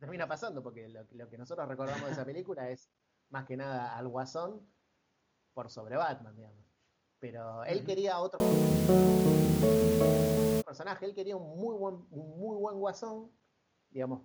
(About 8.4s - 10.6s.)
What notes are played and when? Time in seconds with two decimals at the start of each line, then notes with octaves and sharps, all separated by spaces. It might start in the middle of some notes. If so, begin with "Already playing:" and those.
Already playing: F#3 A3 B4 D#5
8.52 D#3
8.70 E2
8.89 F#3
9.07 A3
9.26 D#3
9.44 E2
9.62 A3 A4 C#5
9.81 E2
10.00 D#3 C#5 E5
10.18 E2
10.38 A3